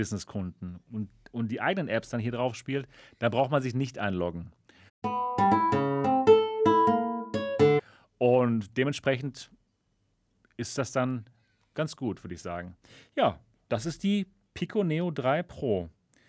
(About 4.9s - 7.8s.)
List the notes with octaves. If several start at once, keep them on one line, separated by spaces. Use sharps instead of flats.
B3
G3
E4
C#3
C4
A4
E4
A#3
C#5
D3